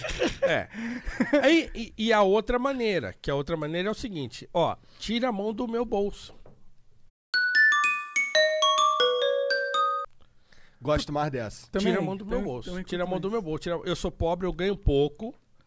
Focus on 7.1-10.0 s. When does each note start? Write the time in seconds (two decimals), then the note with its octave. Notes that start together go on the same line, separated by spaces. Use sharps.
7.34 F#6
7.55 A6
7.72 D6
7.84 D#7
8.16 C#7
8.35 D#5
8.62 C#6
8.78 D6
9.00 B4
9.22 C#5
9.50 G6
9.74 D#6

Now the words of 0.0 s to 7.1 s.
É. é. Aí, e, e a outra maneira, que a outra maneira é o seguinte, ó, tira a mão do meu bolso.